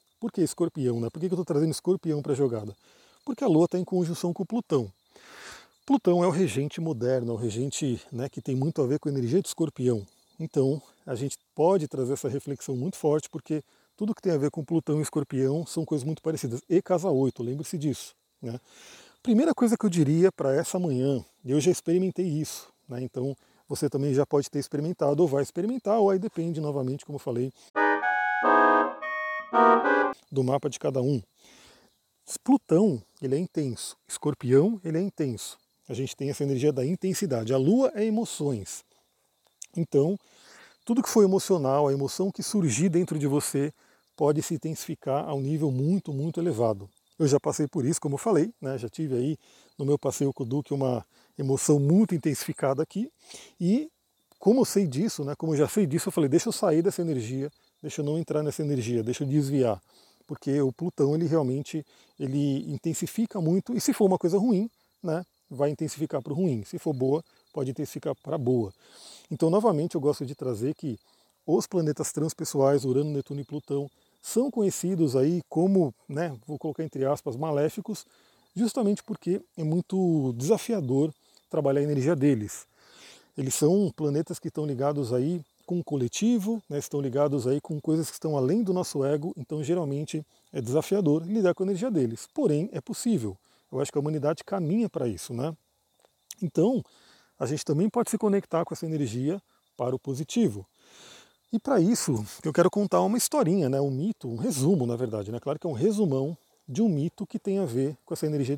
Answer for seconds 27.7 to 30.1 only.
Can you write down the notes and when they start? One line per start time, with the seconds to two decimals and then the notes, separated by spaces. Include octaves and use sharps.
27.76 D#4 G#4 B4 D5 D#5
28.02 F#5 G#5
28.43 B3 D#4 E4 G#4 C5 C#5
29.02 D#5 C#6
29.53 A#3 B3 E4 F#4 G4 A#4
29.84 C#4 D4 G4 G#4 B4 C5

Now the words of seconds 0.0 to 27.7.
por que escorpião? Né? Por que eu estou trazendo escorpião para a jogada? Porque a Lua está em conjunção com Plutão. Plutão é o regente moderno, é o regente né, que tem muito a ver com a energia de escorpião. Então a gente pode trazer essa reflexão muito forte, porque tudo que tem a ver com Plutão e escorpião são coisas muito parecidas. E casa 8, lembre-se disso. Né? Primeira coisa que eu diria para essa manhã, eu já experimentei isso, né? então você também já pode ter experimentado ou vai experimentar, ou aí depende novamente, como eu falei,